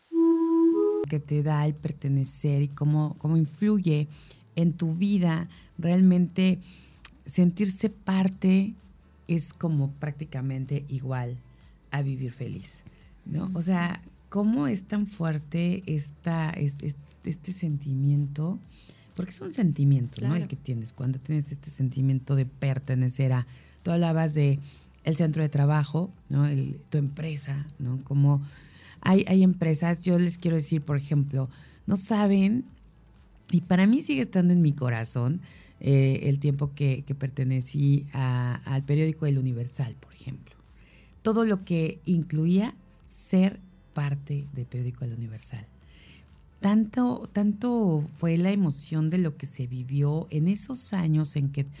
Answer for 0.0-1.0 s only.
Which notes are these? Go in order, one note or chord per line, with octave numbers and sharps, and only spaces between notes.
E4
E4
G#4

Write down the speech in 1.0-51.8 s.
que te da el pertenecer y cómo, cómo influye en tu vida realmente sentirse parte es como prácticamente igual a vivir feliz, ¿no? O sea, ¿cómo es tan fuerte esta, este sentimiento? Porque es un sentimiento, ¿no? El que tienes, cuando tienes este sentimiento de pertenecer a, tú hablabas de el centro de trabajo, ¿no? El, tu empresa, ¿no? Como hay, hay empresas, yo les quiero decir, por ejemplo, no saben, y para mí sigue estando en mi corazón, eh, el tiempo que, pertenecí al periódico El Universal, por ejemplo. Todo lo que incluía ser parte del periódico El Universal. Tanto, tanto fue la emoción de lo que se vivió en esos años en que